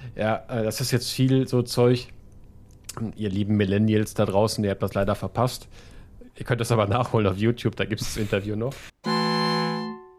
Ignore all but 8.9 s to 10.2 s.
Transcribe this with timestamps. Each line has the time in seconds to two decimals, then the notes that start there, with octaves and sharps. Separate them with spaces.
9.06 E3 A3 F#4 A5 C6